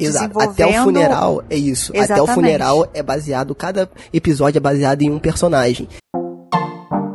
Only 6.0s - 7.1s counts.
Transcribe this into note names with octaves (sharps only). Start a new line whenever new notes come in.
F3 C4 F4
D3 F3 A#3 F4 A5 C6
D3 G3 A#3 D4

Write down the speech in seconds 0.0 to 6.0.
Exato. Desenvolvendo... Até o funeral é isso. Até o Exatamente. funeral é baseado, cada episódio é baseado em um personagem.